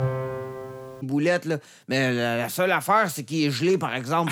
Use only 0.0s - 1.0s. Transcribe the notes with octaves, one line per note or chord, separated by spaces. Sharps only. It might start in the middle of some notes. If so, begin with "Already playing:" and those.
Already playing: C3